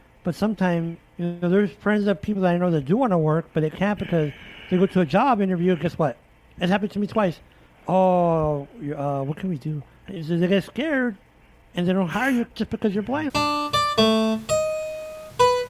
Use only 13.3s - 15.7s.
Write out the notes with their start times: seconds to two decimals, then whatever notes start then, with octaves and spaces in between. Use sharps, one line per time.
13.35 D4
13.74 D5
13.98 A3
14.49 D#5
15.40 B4